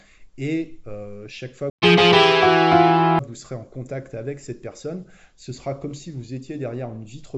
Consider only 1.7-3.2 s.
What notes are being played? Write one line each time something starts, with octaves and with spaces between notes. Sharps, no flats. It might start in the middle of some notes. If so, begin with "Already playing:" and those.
F3 G#4
F3 G#4
E3 G4
F#4
F4